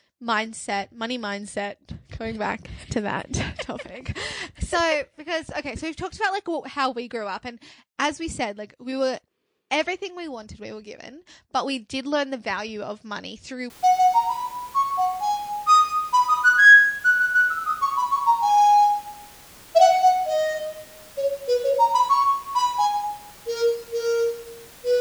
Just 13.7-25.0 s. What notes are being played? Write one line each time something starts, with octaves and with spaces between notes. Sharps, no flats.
F#5
F#5
A#5
B5
C#6
F#5
G#5
D#6
B5
D#6
F#6
G#6
F#6
F#6
F#6
E6
D#6
C#6
B5
C#6
A#5
G#5
E5
F#5
F#5
D#5
C#5
B4
C#5
A#5
B5
C#6
B5
G#5
A#4
A#4
B4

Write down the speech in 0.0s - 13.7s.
mindset, money mindset. Going back to that topic. So because okay, so we've talked about like how we grew up, and as we said, like we were everything we wanted we were given, but we did learn the value of money through